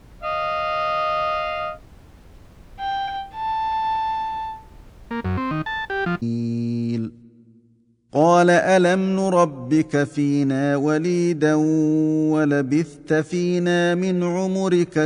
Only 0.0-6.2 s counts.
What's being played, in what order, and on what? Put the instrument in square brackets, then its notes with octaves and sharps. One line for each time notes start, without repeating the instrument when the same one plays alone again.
[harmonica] D#5 F5
[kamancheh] G5
A5
[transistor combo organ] A#3
F#2
C4
D#3
A5
G4
F3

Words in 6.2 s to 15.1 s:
قال ألم نربك فينا وليدا ولبثت فينا من عمرك